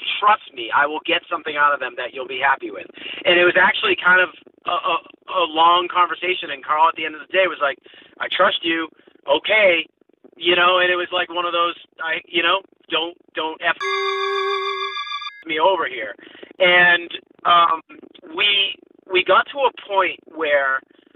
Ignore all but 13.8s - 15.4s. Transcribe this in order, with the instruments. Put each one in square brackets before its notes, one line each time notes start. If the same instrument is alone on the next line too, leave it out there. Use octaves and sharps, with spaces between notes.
[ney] G4 [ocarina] C#6 [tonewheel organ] D6 [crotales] G#6 C7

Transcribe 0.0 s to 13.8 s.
trust me, I will get something out of them that you'll be happy with. And it was actually kind of a, a, a long conversation. And Carl, at the end of the day, was like, "I trust you. Okay, you know." And it was like one of those, I, you know, don't don't f